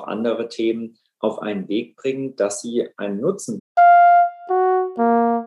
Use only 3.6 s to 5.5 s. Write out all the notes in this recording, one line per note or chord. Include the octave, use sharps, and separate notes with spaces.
F5
F#4
A#3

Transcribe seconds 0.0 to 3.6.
andere Themen, auf einen Weg bringen, dass sie einen Nutzen